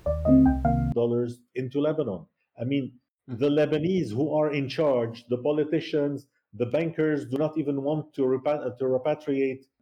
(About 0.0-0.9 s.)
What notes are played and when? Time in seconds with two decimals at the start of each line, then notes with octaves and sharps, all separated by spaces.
0.06 D#2 D5
0.25 D3 A3 C4 D#5
0.45 C2 G5
0.65 C3 D#3 A#3 F5